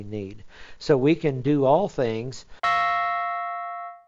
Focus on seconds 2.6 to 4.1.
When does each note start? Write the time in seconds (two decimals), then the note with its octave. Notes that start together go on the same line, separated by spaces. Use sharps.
2.63 F5 C#6 E6 A#6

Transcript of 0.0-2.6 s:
need so we can do all things